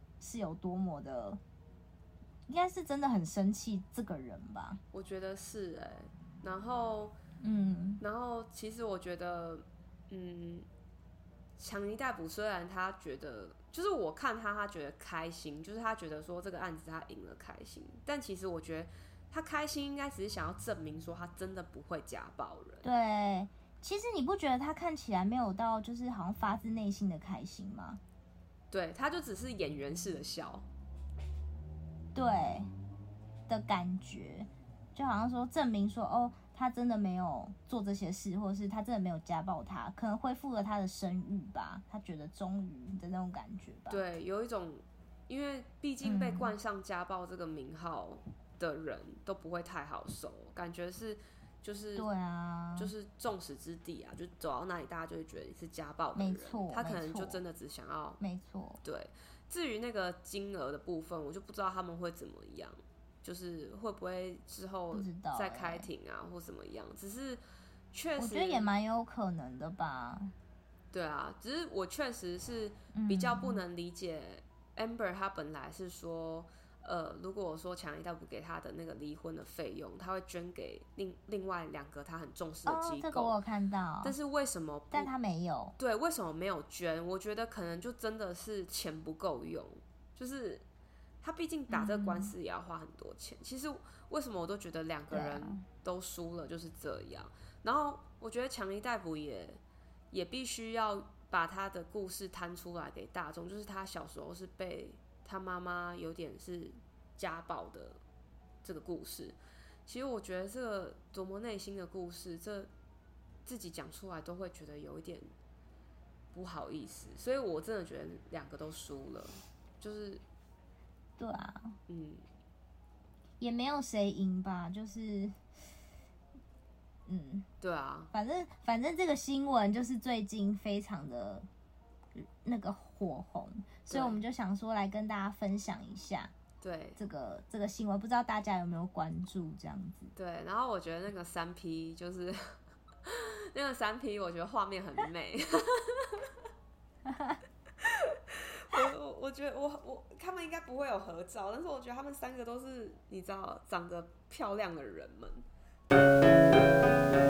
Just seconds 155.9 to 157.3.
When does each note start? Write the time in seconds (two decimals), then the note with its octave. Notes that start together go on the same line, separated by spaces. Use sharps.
155.91 C#3 F#5
156.22 E3
156.52 C#3 G5
156.83 B3
157.13 C#3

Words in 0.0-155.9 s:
是有多么的，应该是真的很生气这个人吧？我觉得是哎、欸，然后嗯，然后其实我觉得，嗯，强尼逮捕虽然他觉得，就是我看他，他觉得开心，就是他觉得说这个案子他赢了开心，但其实我觉得。他开心应该只是想要证明说他真的不会家暴人。对，其实你不觉得他看起来没有到就是好像发自内心的开心吗？对，他就只是演员式的笑。对的感觉，就好像说证明说哦，他真的没有做这些事，或者是他真的没有家暴他，可能恢复了他的声誉吧。他觉得终于的那种感觉吧。对，有一种，因为毕竟被冠上家暴这个名号。嗯的人都不会太好受，感觉是就是对啊，就是众矢之的啊，就走到那里，大家就会觉得你是家暴的人，没错，他可能就真的只想要没错。对，至于那个金额的部分，我就不知道他们会怎么样，就是会不会之后再开庭啊，或怎么样？只是确实，我觉得也蛮有可能的吧。对啊，只是我确实是比较不能理解 Amber，他本来是说。呃，如果我说强尼戴普给他的那个离婚的费用，他会捐给另另外两个他很重视的机构。哦，这个我有看到。但是为什么？但他没有。对，为什么没有捐？我觉得可能就真的是钱不够用。就是他毕竟打这个官司也要花很多钱。嗯。其实为什么我都觉得两个人都输了就是这样。然后我觉得强尼戴普也也必须要把他的故事摊出来给大众，就是他小时候是被。他妈妈有点是家暴的这个故事，其实我觉得这个琢磨内心的故事，这自己讲出来都会觉得有一点不好意思，所以我真的觉得两个都输了，就是对啊，嗯，也没有谁赢吧，就是嗯，对啊，反正反正这个新闻就是最近非常的。那个火红，所以我们就想说来跟大家分享一下，对这个这个新闻，不知道大家有没有关注这样子？对，然后我觉得那个三 P 就是 那个三 P，我觉得画面很美。我我我觉得我我他们应该不会有合照，但是我觉得他们三个都是你知道长得漂亮的人们。